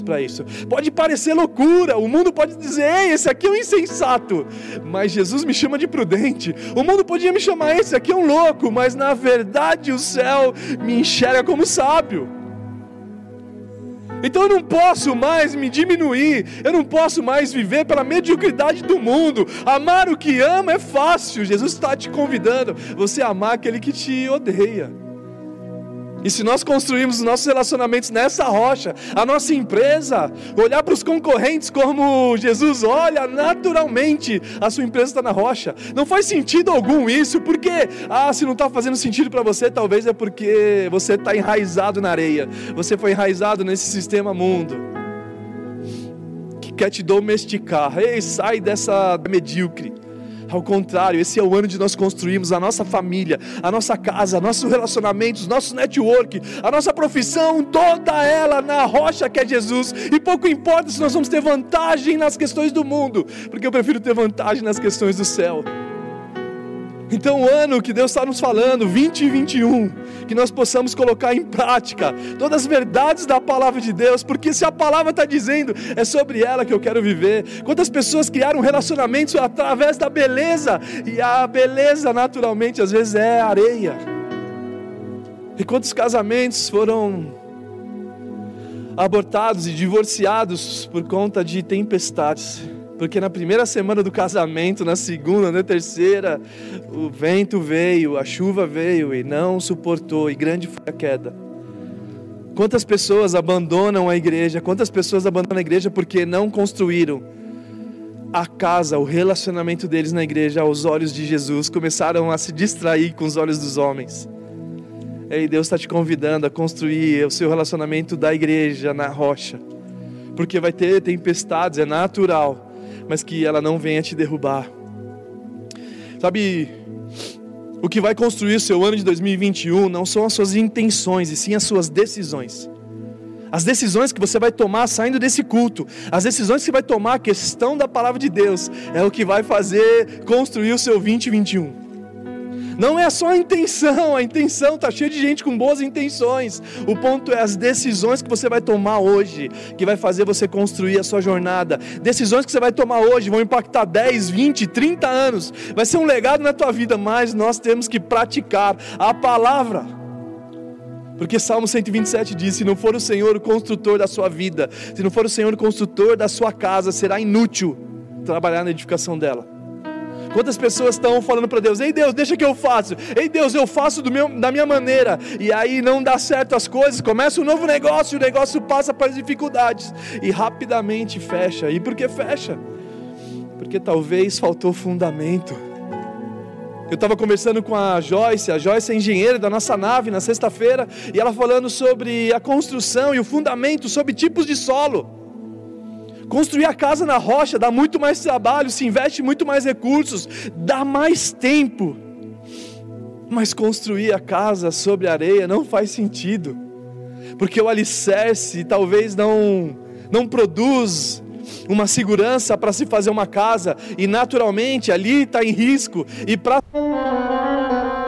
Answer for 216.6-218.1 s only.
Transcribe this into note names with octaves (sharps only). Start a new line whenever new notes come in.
D4
C4
C4
B3
C4
C#4
C4
B3
C4